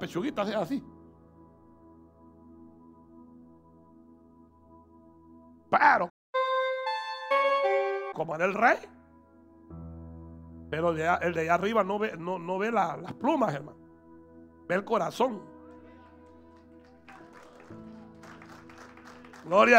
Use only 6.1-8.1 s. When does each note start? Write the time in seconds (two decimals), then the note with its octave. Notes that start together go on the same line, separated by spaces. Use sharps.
6.34 C5
6.86 A5
7.31 C#5
7.44 C#5
7.64 G4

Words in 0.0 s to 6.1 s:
pechuguita sea así. Pero